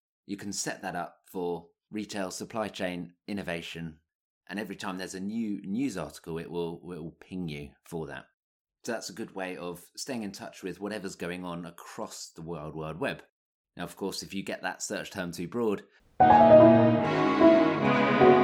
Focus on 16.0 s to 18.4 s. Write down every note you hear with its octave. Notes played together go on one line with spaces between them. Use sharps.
A#2 A#3 D#4 F#5
G#5
E5
D#5
E4
D#3 G#3 C#4 F#4
E4
C#3 G#3 B3
F#4